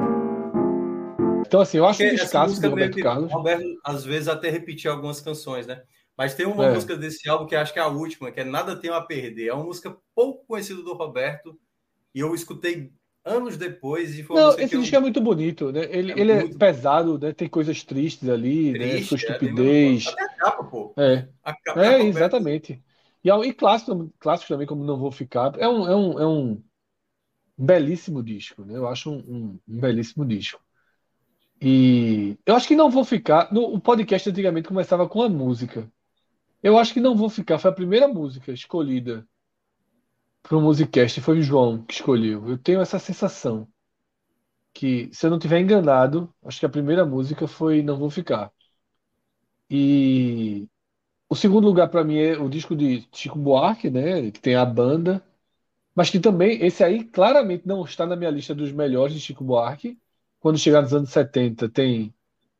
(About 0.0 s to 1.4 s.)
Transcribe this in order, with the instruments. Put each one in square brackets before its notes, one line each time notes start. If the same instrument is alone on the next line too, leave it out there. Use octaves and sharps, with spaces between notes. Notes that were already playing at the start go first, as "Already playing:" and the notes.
Already playing: [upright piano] A2 E3 G3 A#3 C#4
C3 F3 G#3
C3 F3 A3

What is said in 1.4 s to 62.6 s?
É. Então, assim, eu acho Porque um descasso do Roberto Carlos. Roberto, às vezes, até repetir algumas canções, né? Mas tem uma é. música desse álbum que acho que é a última, que é Nada Tenho a Perder. É uma música pouco conhecida do Roberto, e eu escutei anos depois. E foi Não, esse disco eu... é muito bonito, né? Ele é, ele é pesado, né? Tem coisas tristes ali, né? Triste, né? Sua estupidez. É, a capa, pô. É, capa, é exatamente. E, e clássico, clássico também, como não vou ficar. É um, é um, é um belíssimo disco, né? Eu acho um, um, um belíssimo disco. E eu acho que não vou ficar. No, o podcast antigamente começava com a música. Eu acho que não vou ficar. Foi a primeira música escolhida para o Musicast foi o João que escolheu. Eu tenho essa sensação que, se eu não tiver enganado, acho que a primeira música foi Não Vou Ficar. E o segundo lugar para mim é o disco de Chico Buarque, né, que tem a banda, mas que também esse aí claramente não está na minha lista dos melhores de Chico Buarque. Quando chegar nos anos 70 tem